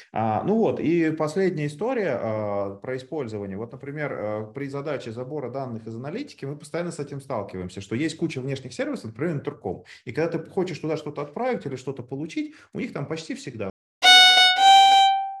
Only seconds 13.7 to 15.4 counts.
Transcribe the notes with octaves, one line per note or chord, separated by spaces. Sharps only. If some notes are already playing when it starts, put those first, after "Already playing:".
F#5
G5